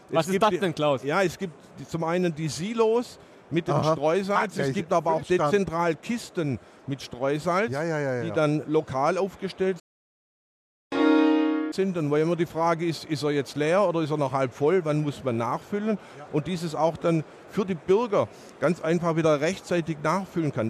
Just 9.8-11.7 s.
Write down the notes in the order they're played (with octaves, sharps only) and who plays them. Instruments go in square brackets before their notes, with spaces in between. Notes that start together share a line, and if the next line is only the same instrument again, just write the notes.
[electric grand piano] C#4 F4 A#4 [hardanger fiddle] D#4